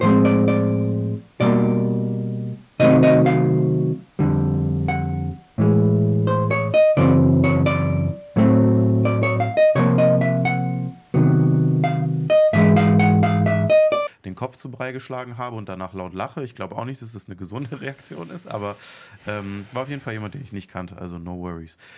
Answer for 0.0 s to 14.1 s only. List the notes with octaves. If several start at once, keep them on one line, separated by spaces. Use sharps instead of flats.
A2 F3 G#3 C4 C5
D5
D5
B2 G3 A#3 D5
C3 D#3 F#3 A3 C4 D#5
D#5
F5
F2 D3 G3
F#5
A2 E3 G#3
C5
C#5
D#5
F#2 C#3 E3 C4 D5
C#5
D5
A2 F#3 A3 C4
D5
C#5
F5
D#5
C3 F3 A#3 C#5
D#5
E5
F#5
C3 D#3 F#3 B3
F5
D#5
G#2 E3 G#3 E5
F5
F#5
F5
E5
D#5
D5